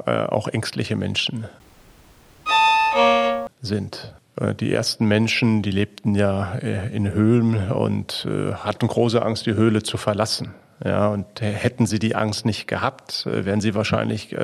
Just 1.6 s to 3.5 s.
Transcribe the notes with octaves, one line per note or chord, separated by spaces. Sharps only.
A5 D#6
A#3 C#5